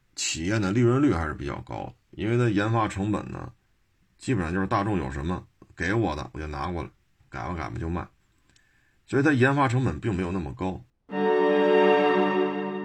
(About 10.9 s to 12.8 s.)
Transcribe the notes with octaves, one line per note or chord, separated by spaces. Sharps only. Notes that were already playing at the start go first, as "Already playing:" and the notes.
D3 F#3 G3 A#5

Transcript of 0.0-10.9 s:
企业的利润率还是比较高，因为它研发成本呢，基本上就是大众有什么给我的，我就拿过来改吧改吧就卖，所以它研发成本并没有那么高。